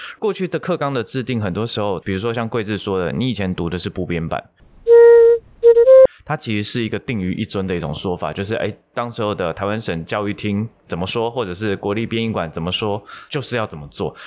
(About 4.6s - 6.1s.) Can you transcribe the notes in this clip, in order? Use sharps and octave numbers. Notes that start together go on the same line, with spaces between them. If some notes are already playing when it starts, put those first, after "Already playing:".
A#4
A#4
A#4
C5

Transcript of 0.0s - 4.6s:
过去的课纲的制定，很多时候，比如说像贵志说的，你以前读的是部编版，